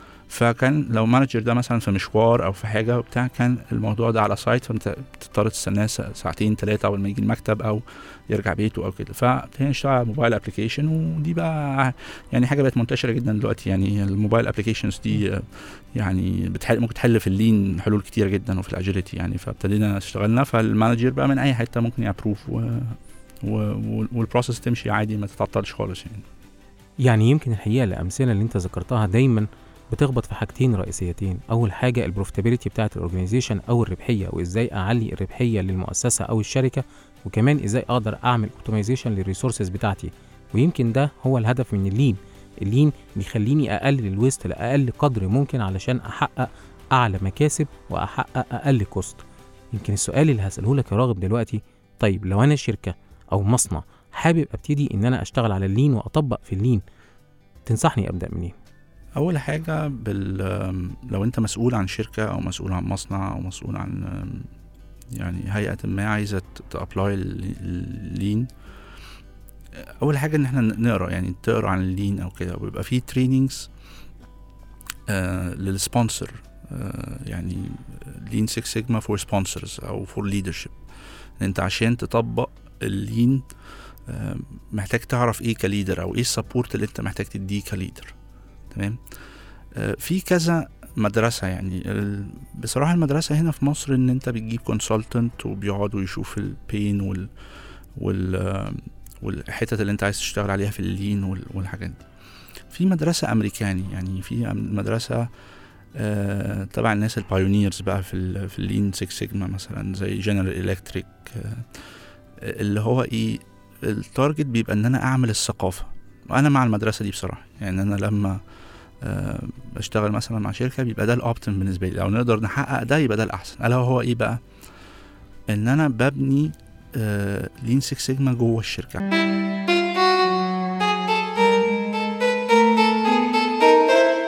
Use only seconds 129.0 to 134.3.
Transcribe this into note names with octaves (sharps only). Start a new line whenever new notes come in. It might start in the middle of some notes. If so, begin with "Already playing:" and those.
Already playing: G3
E4
F4
F#4
F#3
G#4
A4
G3 A#4
G#3
A4
B4
A3 A#4
A4
B3 G#4
A4
D#4 A#4
E4 C5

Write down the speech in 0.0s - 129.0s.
فكان لو manager ده مثلا في مشوار أو في حاجة وبتاع كان الموضوع ده على site فأنت بتضطر تستناه سا- ساعتين ثلاثة اول ما يجي المكتب أو يرجع بيته أو كده. فابتدينا نشتغل على mobile application ودي بقى يعني حاجة بقت منتشرة جدا دلوقتي. يعني ال mobile applications دي يعني بتحل ممكن تحل في ال lean حلول كتير جدا وفي ال agility يعني. فابتدينا اشتغلنا فال manager بقى من أي حتة ممكن ي approve و و- وال process تمشي عادي ما تتعطلش خالص يعني. يعني يمكن الحقيقة الأمثلة اللي أنت ذكرتها دايما بتخبط في حاجتين رئيسيتين. أول حاجة ال profitability بتاعة ال organization أو الربحية وإزاي أعلي الربحية للمؤسسة أو الشركة وكمان إزاي أقدر أعمل optimization لل resources بتاعتي. ويمكن ده هو الهدف من ال lean. ال lean بيخليني اقلل ال waste لأقل قدر ممكن علشان أحقق أعلى مكاسب وأحقق أقل cost يمكن السؤال اللي هسأله لك يا راغب دلوقتي طيب لو أنا شركة أو مصنع حابب أبتدي إن أنا أشتغل على ال lean وأطبق في ال lean تنصحني أبدأ منين؟ أول حاجة بال لو أنت مسؤول عن شركة أو مسؤول عن مصنع أو مسؤول عن يعني هيئة ما عايزة ت apply ال lean أول حاجة إن إحنا نقرأ يعني تقرأ عن ال lean أو كده. ويبقى في trainings آه لل sponsor آه يعني lean 6 sigma for sponsors أو for leadership أنت عشان تطبق ال lean آه محتاج تعرف إيه ك leader أو إيه ال support اللي أنت محتاج تديه ك leader. تمام؟ آه في كذا مدرسة يعني ال- بصراحة المدرسة هنا في مصر إن أنت بتجيب consultant وبيقعدوا يشوف ال pain وال وال والحتت اللي أنت عايز تشتغل عليها في ال lean وال- والحاجات دي. في مدرسة أمريكاني يعني في مدرسة آه تبع الناس ال pioneers بقى في في ال lean 6 سيجما مثلا زي جنرال الكتريك آه اللي هو إيه ال target بيبقى إن أنا أعمل الثقافة. وأنا مع المدرسة دي بصراحة. يعني أنا لما آه بشتغل مثلا مع شركة بيبقى ده ال optimum بالنسبة لي. لو نقدر نحقق ده يبقى ده الأحسن. ألا هو إيه بقى؟ إن أنا ببني آه lean 6 سيجما جوه الشركة.